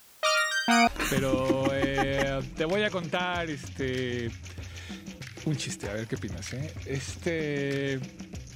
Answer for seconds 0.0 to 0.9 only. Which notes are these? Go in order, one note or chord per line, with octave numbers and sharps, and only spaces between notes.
D#5 D6 F6
A#6
G6
A#3 F#5 D#6 D7